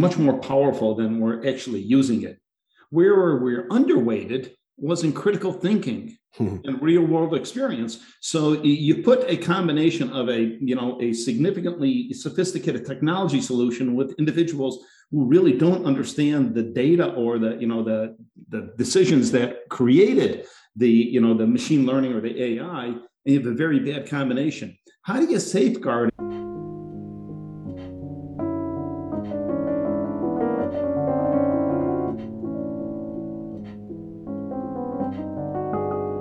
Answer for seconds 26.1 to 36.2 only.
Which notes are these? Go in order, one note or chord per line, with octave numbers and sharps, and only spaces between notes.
G#2 F4
D#3
G#2
D#3
F#2
D3
F#2 E4
D3
G#2 D#4
D4
E3 C#4
D4
G#2 E4
D4
E3 B3
B3
A#3
C#4
F#2 D4
D4
C#4
D3
C4
D#4
D4
F#2 C#4
E4
D3 F4
F4
F#4
A2
E3 C#4
D4
A2
E3
G#2
E3
G#2 C#4
C4
E3
B3
C#4
G2 C4
D#4
D3 D4
F#4
G2 G#4
G#4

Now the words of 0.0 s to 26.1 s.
much more powerful than we're actually using it. Where we we're underweighted was in critical thinking hmm. and real world experience. So you put a combination of a, you know, a significantly sophisticated technology solution with individuals who really don't understand the data or the, you know, the, the decisions that created the you know the machine learning or the AI, and you have a very bad combination. How do you safeguard